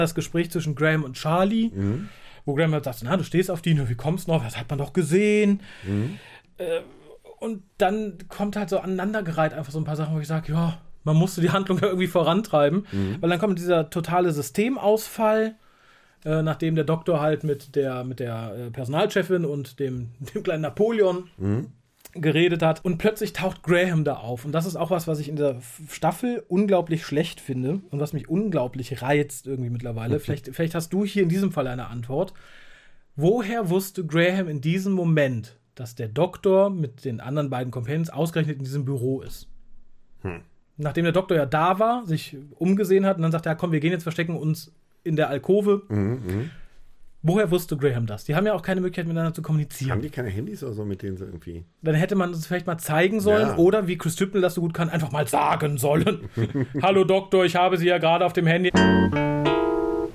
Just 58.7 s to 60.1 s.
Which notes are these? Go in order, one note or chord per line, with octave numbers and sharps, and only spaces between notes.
F#2 F#3 A3 E4 A#5 G6
D3 D4
E4 F4 G#4 A#4